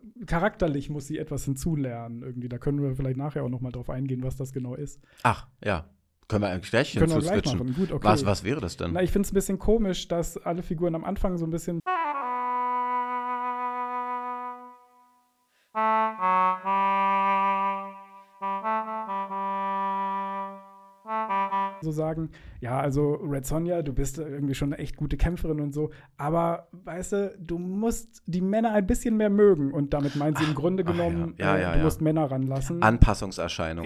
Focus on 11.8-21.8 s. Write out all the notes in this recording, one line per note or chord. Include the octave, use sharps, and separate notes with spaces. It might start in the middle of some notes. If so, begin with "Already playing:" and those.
F#4
E4
D4
C#4
B3
A3
F#3
G3
G3
A3
A3
G3
G3
A3
G3
G3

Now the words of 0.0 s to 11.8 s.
charakterlich muss sie etwas hinzulernen irgendwie. Da können wir vielleicht nachher auch noch mal drauf eingehen, was das genau ist. Ach, ja. Können wir eigentlich gleich hinzuswitchen? machen. Gut, okay. Was, was wäre das denn? Na, ich finde es ein bisschen komisch, dass alle Figuren am Anfang so ein bisschen